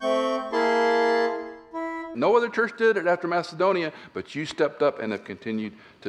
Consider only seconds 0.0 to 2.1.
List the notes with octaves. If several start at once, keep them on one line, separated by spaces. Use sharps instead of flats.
A3 C4 C#6 G6
A#3 E4 G#4 A5 C6
E4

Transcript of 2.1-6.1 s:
No other church did it after Macedonia, but you stepped up and have continued to